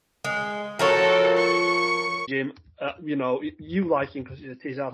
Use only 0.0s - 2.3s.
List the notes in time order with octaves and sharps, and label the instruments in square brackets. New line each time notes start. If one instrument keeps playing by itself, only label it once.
[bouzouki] G#3
[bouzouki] F3 A#4 C#5 [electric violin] F#4 A4
[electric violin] C#6